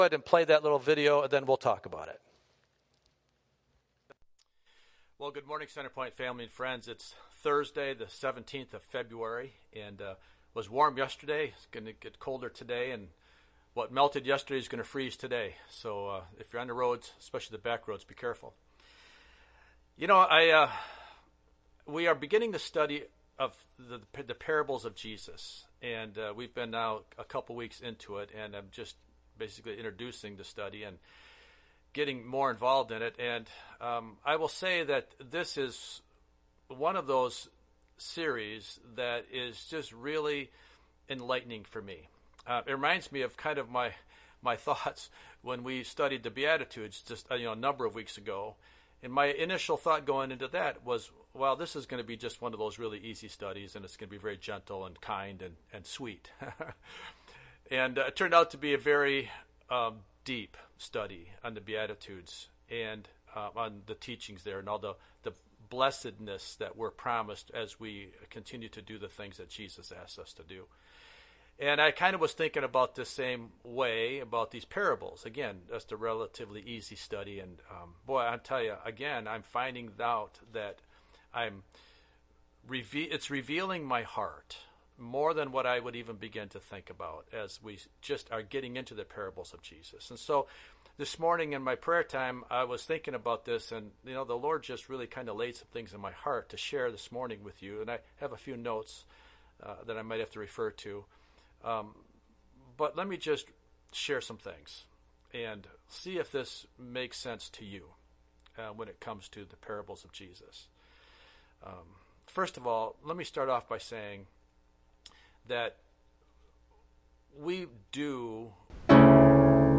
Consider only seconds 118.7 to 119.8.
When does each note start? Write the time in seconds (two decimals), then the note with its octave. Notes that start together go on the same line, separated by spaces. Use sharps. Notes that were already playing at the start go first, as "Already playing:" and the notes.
118.89 D2 C#3 C#4 E4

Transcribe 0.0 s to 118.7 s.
ahead and play that little video, and then we'll talk about it. Well, good morning, Centerpoint family and friends. It's Thursday, the 17th of February, and uh, was warm yesterday. It's going to get colder today, and what melted yesterday is going to freeze today. So, uh, if you're on the roads, especially the back roads, be careful. You know, I uh, we are beginning the study of the, the parables of Jesus, and uh, we've been now a couple weeks into it, and I'm just basically introducing the study and getting more involved in it. And um, I will say that this is one of those series that is just really enlightening for me. Uh, it reminds me of kind of my my thoughts when we studied the Beatitudes just uh, you know a number of weeks ago. And my initial thought going into that was, well, this is going to be just one of those really easy studies, and it's going to be very gentle and kind and, and sweet. and uh, it turned out to be a very um, deep study on the Beatitudes and uh, on the teachings there and all the, the blessedness that we're promised as we continue to do the things that Jesus asks us to do. And I kind of was thinking about the same way about these parables. Again, just a relatively easy study. And um, boy, I tell you, again, I'm finding out that I'm reve- it's revealing my heart more than what I would even begin to think about as we just are getting into the parables of Jesus. And so this morning in my prayer time, I was thinking about this, and you know, the Lord just really kind of laid some things in my heart to share this morning with you. And I have a few notes uh, that I might have to refer to. Um, but let me just share some things and see if this makes sense to you uh, when it comes to the parables of Jesus. Um, first of all, let me start off by saying that we do